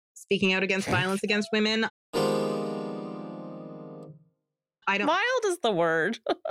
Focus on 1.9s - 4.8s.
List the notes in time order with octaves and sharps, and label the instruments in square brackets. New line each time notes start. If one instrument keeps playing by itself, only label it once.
[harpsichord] D#3 F3 G3 G#3 B3 C4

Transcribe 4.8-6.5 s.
I don't. Mild is the word.